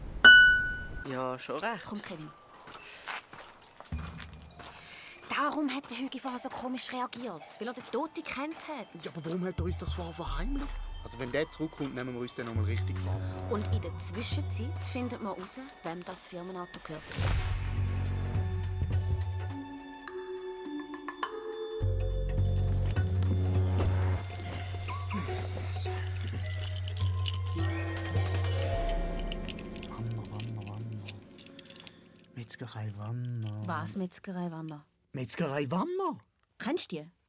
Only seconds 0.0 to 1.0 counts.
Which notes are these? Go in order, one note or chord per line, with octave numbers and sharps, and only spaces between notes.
F#6